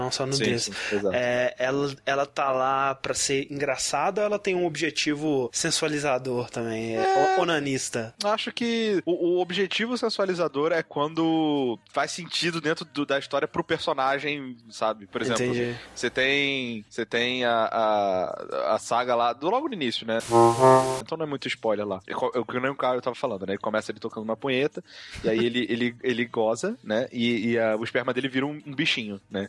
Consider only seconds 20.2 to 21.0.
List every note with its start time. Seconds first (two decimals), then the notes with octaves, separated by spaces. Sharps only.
20.30 A#2
20.58 C3